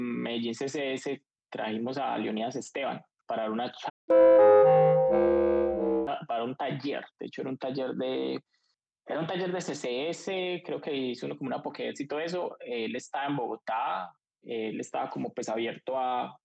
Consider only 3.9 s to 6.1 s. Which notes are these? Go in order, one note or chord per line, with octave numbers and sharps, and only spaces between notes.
E4 C5
G#4
D#3
C#2
C2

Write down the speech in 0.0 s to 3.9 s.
Medellín CCS trajimos a Leonidas Esteban para, una,